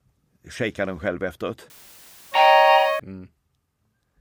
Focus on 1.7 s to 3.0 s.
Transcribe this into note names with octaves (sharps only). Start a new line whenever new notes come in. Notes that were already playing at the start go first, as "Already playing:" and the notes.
C#5 D#5 G5 A#5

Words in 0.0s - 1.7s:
Shakar den själv efteråt.